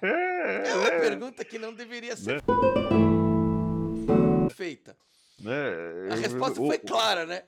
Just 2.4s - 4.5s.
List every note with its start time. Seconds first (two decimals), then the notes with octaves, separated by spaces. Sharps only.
2.48 B4
2.62 C5
2.76 D5
2.90 G2 E3 A3 E4 E5
4.08 E2 D3 F#3 A3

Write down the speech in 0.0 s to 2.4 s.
é? É uma é. pergunta que não deveria ser né?